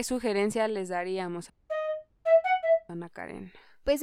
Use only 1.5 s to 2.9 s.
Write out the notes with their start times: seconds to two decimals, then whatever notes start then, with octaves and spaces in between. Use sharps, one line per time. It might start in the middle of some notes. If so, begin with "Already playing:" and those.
1.69 D#5
2.25 E5
2.44 F#5
2.62 E5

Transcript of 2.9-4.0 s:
Ana Karen? Pues